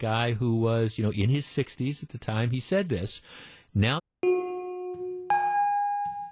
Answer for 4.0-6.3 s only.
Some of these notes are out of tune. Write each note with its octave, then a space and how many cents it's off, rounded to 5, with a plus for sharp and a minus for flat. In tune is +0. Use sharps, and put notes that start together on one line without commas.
F#4 -35
G#5 -30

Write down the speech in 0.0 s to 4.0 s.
guy who was, you know, in his 60s at the time he said this. Now